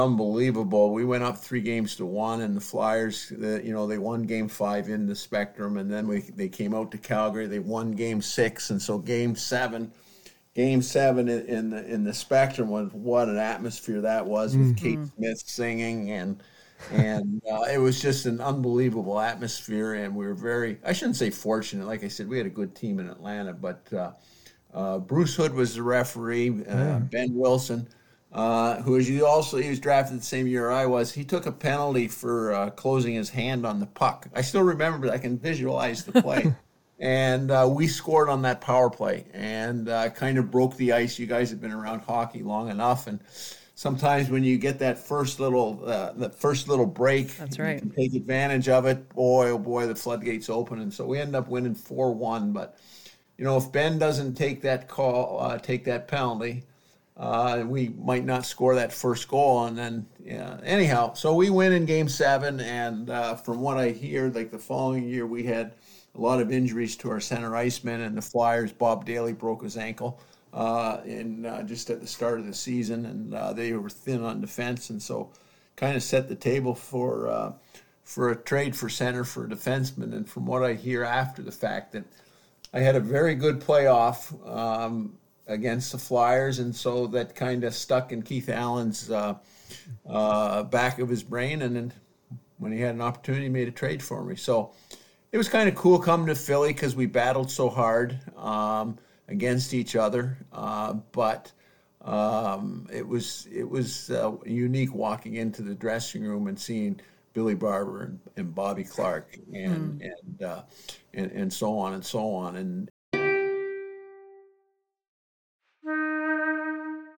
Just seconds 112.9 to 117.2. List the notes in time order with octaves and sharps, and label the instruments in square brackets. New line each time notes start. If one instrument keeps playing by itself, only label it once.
[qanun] G4
[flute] D#4